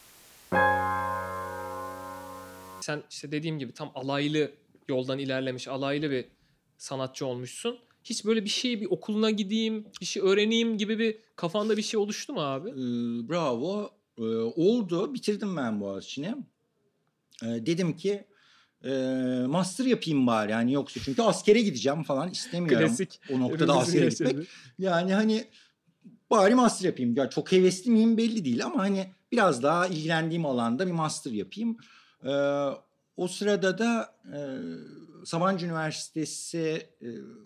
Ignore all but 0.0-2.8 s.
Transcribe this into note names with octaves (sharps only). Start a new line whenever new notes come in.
F#2 C5 G#5 G#6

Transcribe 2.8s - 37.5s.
sen işte dediğim gibi tam alaylı yoldan ilerlemiş alaylı bir sanatçı olmuşsun. Hiç böyle bir şey bir okuluna gideyim, bir şey öğreneyim gibi bir kafanda bir şey oluştu mu abi? Ee, bravo. Ee, oldu. Bitirdim ben Boğaziçi'ni. Ee, dedim ki e, master yapayım bari yani yoksa çünkü askere gideceğim falan istemiyorum. Klasik. O noktada askere gitmek. Yani hani bari master yapayım. Ya çok hevesli miyim belli değil ama hani biraz daha ilgilendiğim alanda bir master yapayım. Ee, o sırada da e, Sabancı Üniversitesi e,